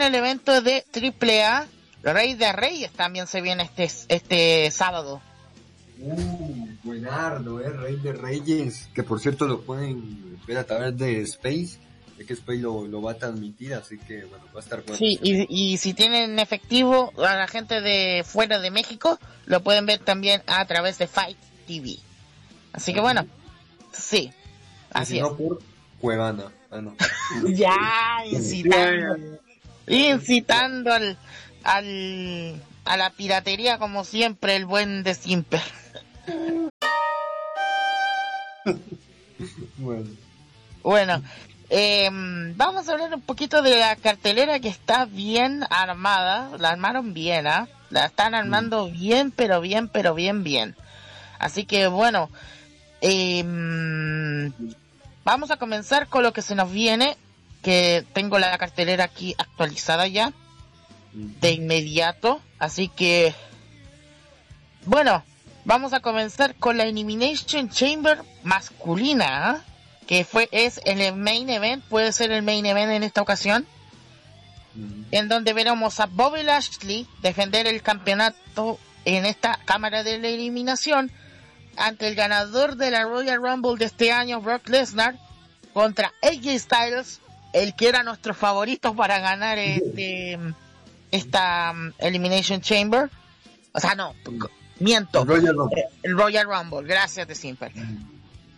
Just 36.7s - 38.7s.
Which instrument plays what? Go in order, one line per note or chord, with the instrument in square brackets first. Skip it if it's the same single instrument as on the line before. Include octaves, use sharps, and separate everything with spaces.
[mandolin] D5 D#5 A#5
[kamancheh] G5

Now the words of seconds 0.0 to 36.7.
el evento de AAA, Rey de Reyes también se viene este, este sábado. Uh, buenardo, eh, Rey de Reyes, que por cierto lo pueden ver a través de Space, es que Space lo, lo va a transmitir, así que bueno, va a estar bueno. Sí, y, y si tienen efectivo a la gente de fuera de México, lo pueden ver también a través de Fight TV. Así que bueno, sí, así es. no por Cuevana, ah, no. ya, incitando, incitando al, al, a la piratería como siempre, el buen de siempre.